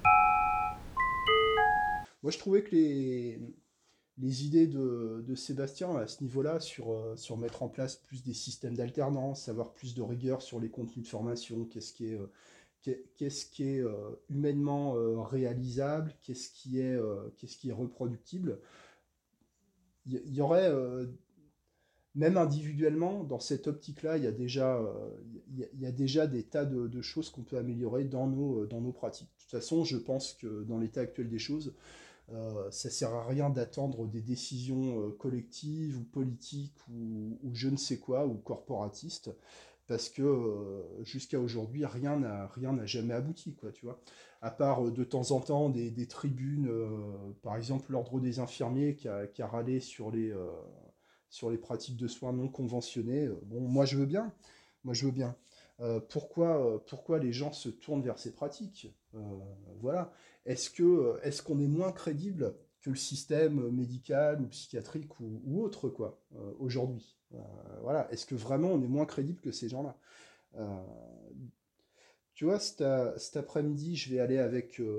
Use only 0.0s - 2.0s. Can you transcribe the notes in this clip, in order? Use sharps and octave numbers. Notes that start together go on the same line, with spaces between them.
F#5 G#5 E6 D7 D#7
C6 B6
A4 D#6 B6 C7 F#7
F#5 G#5 G#6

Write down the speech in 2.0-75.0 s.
Moi, je trouvais que les, les idées de, Sébastien à ce niveau-là sur, euh, sur mettre en place plus des systèmes d'alternance, avoir plus de rigueur sur les contenus de formation, qu'est-ce qui est, euh, qu'est-ce qui est euh, humainement réalisable, qu'est-ce qui, est, reproductible. Il y, aurait, même individuellement, dans cette optique-là, il y, a déjà, il y, a déjà des tas de, de choses qu'on peut améliorer dans nos, dans nos pratiques. De toute façon, je pense que dans l'état actuel des choses, euh, ça sert à rien d'attendre des décisions euh, collectives ou politiques ou, je ne sais quoi ou corporatistes parce que euh, jusqu'à aujourd'hui rien n'a jamais abouti quoi tu vois. À part de temps en temps des, tribunes par exemple l'ordre des infirmiers qui a, râlé sur les sur les pratiques de soins non conventionnés bon moi je veux bien. Moi je veux bien pourquoi pourquoi les gens se tournent vers ces pratiques? Euh, voilà. Est-ce que est-ce qu'on est moins crédible que le système médical ou psychiatrique ou, autre quoi euh, aujourd'hui? Euh, Voilà. Est-ce que vraiment on est moins crédible que ces gens-là? Tu vois, cet, après-midi, je vais aller avec,